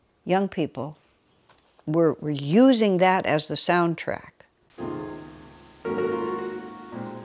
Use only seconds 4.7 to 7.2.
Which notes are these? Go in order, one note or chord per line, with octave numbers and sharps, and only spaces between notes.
C#2 C3 D#3 G#3 C4 F4 G#4
G#2 D#3 F#3 A#3 C#4 F#4 A#4
F#4 A#4
F4
F#4
F#4
A#2 G#3 C4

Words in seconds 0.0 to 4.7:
young people were, were using that as the soundtrack